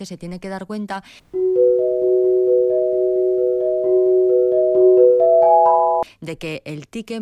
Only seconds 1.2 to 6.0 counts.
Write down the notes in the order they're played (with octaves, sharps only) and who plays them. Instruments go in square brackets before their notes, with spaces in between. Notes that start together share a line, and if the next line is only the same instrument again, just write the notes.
[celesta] F#4
B4
D#5
F#4
F#4
B4
D#5
F#4
F#4
B4
D#5
F#4
F#4
B4
D#5
F#4
B4
E5
G#5
B5